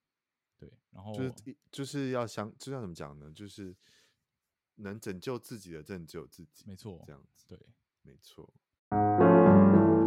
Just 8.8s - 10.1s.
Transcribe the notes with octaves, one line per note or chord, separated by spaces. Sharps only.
G#2
F3 A3 C#4 F4
G2
E3 A3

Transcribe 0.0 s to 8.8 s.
对，然后就是就是要相，就像怎么讲呢？就是能拯救自己的，真的只有自己。没错，这样子。对，没错。